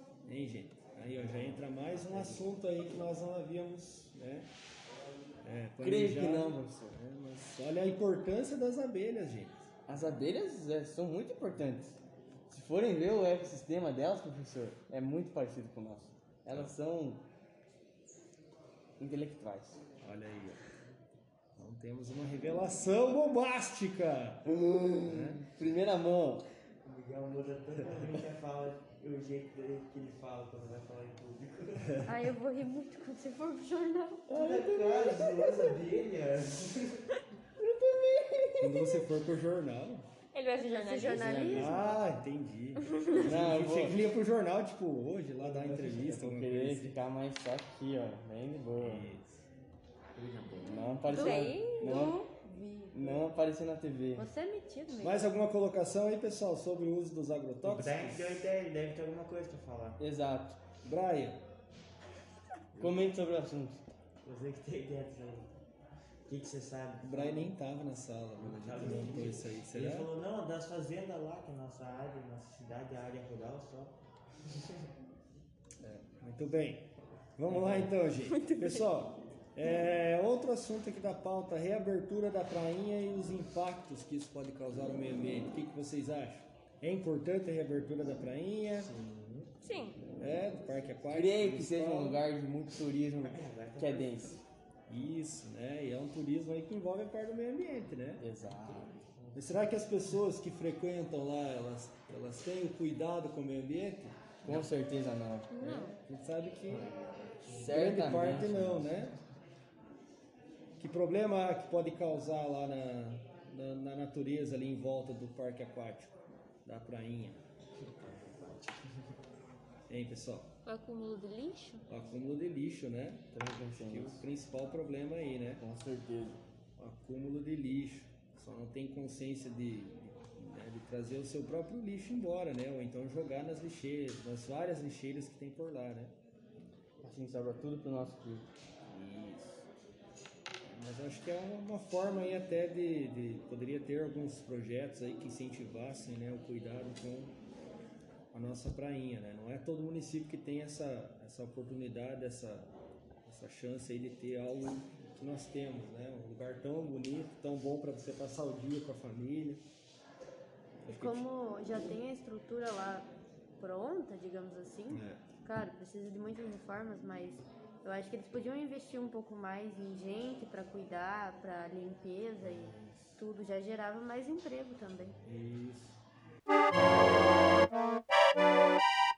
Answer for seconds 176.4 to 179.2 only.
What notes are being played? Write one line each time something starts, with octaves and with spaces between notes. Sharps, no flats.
D4 G4 G#4
F#2 A2 F3 C#5 C6
A3 A#3
C#5 D5 E5 G5 A#5 B5
F#3 D4 B4 D5
G5 A#5 B5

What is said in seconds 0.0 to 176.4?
Hein, gente? Aí ó, já entra mais um assunto aí que nós não havíamos, né? É, Creio que não, professor. É, mas olha a importância das abelhas, gente. As abelhas é, são muito importantes. Se forem ver o ecossistema delas, professor, é muito parecido com o nosso. Elas são intelectuais. Olha aí, ó. Então temos uma revelação bombástica. Primeira mão. O Miguel muda totalmente a fala, o jeito dele que ele fala quando vai falar em público. Ai, eu vou rir muito quando você for pro jornal. Cara, duas abelhas. Quando você for pro jornal. Ele vai ser jornalista? jornalismo? Ah, entendi. Não, eu Eu vou, que pro jornal, tipo, hoje, lá dar uma entrevista. eu vou coisa querer assim. ficar mais só aqui, ó. Bem de boa. Isso. Não aparecer, Duvido. não, não aparecer na TV. Você é metido mesmo. Mais alguma colocação aí, pessoal, sobre o uso dos O agrotóxicos? Brian deu ideia, ele deve ter alguma coisa pra falar. Exato. Brian, Comente sobre o assunto. Você que tem ideia disso aí. que, que você sabe? O Brian nem tava na sala quando a gente isso aí, Ele será? falou, não, das fazendas lá, que é a nossa área, nossa cidade, a área rural só. É, muito bem. Vamos lá então, gente. Pessoal, é, outro assunto aqui da pauta, reabertura da prainha e os impactos que isso pode causar no meio ambiente. O que, que vocês acham? É importante a reabertura da prainha? Sim. É, do parque aquático? Creio que seja um lugar de muito turismo que é denso. Isso, né? E é um turismo aí que envolve a parte do meio ambiente, né? Exato. Mas será que as pessoas que frequentam lá, elas, elas têm o cuidado com o meio ambiente? Com certeza não. Não. A gente sabe que grande Certamente. parte não, né? Que problema que pode causar lá na, na, na natureza, ali em volta do parque aquático, da prainha? Hein, pessoal? O acúmulo de lixo? O acúmulo de lixo, né? Que o principal problema aí, né? Com certeza. O acúmulo de lixo. Só não tem consciência de, de, né, de trazer o seu próprio lixo embora, né? Ou então jogar nas lixeiras, nas várias lixeiras que tem por lá, né? Assim sobra tudo pro nosso clube. Mas acho que é uma, uma forma aí até de, de- Poderia ter alguns projetos aí que incentivassem né, o cuidado com a nossa prainha, né? Não é todo município que tem essa, essa oportunidade, essa, essa chance aí de ter algo que nós temos, né? Um lugar tão bonito, tão bom para você passar o dia com a família. E como já tem a estrutura lá pronta, digamos assim, É. claro, precisa de muitas reformas, mas eu acho que eles podiam investir um pouco mais em gente para cuidar, para limpeza e tudo, já gerava mais emprego também. Isso.